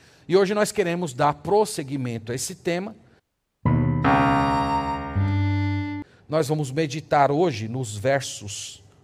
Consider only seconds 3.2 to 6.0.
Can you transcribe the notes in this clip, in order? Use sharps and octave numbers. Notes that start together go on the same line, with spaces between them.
D#2 B2 B5
C#2 A#5
G2 D4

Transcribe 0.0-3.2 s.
E hoje nós queremos dar prosseguimento a esse tema.